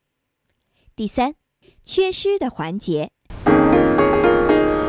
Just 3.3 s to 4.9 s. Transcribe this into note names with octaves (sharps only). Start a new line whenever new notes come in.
F2 D#3 A#3 C#4 D#4 G#4
F4 A#4
G#4 C#5
G#4
F4 A#4
D#4 G#4